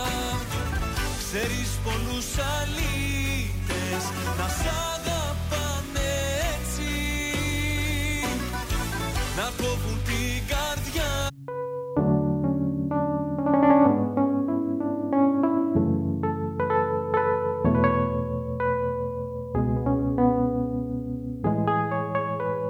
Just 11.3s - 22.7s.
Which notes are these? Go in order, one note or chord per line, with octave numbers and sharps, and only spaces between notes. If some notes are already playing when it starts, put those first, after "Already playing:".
Already playing: C#3
B4
E2 D3 F#3 A3 D4
C#4
D4
C#4
D4
C#4
D4
C#4
G#2 G#3 B3
C#4
E4
D4
C#4
E4
F#2 C#3 E3 A3
A4
B4
A4
A4
B4
E2 B2 A3 C#5
B4
C#5
B4
C#2 B2 G#3 G#4
B3
C#4
B3
A2 E3 G#3 G#4
G#4
C#5
C#5
B4